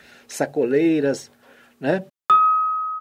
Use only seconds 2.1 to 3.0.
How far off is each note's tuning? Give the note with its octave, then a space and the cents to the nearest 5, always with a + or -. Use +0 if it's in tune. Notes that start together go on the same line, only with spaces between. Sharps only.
D#6 +30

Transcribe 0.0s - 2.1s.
sacoleiras, né?